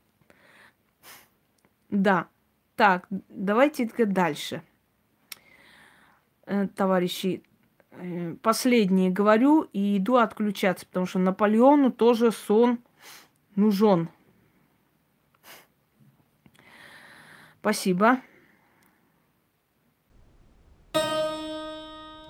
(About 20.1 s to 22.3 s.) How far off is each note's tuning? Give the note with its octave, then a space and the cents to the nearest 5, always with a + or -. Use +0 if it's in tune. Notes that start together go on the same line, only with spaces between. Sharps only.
D#4 +0 D#5 +0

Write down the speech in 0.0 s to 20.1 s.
Да. Так, давайте дальше. Э, товарищи, э, последнее говорю и иду отключаться, потому что Наполеону тоже сон нужен. Спасибо.